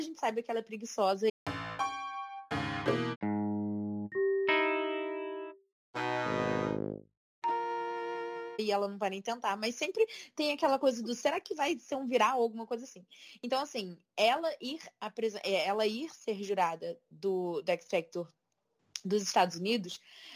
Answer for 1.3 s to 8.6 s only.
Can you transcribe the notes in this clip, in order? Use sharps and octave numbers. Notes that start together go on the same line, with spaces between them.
A1
G5 C#6
D#2 G#2 C#3
B2 E3 A#3
G#2
G4 A#6
D#4 E4
B2 D#4
G#1
F4 A#4 A#5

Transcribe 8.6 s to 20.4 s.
e ela não vai nem tentar, mas sempre tem aquela coisa do será que vai ser um viral ou alguma coisa assim. Então, assim, ela ir, é, ela ir ser jurada do, do X Factor dos Estados Unidos